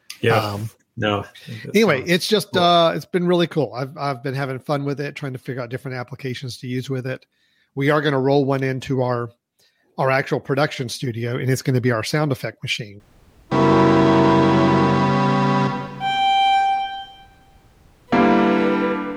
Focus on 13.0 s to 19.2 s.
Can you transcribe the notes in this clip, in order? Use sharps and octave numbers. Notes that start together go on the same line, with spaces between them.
F#2 C#3 G3 B3 E4
G5
D3 G3 A#3 D4 E4 B4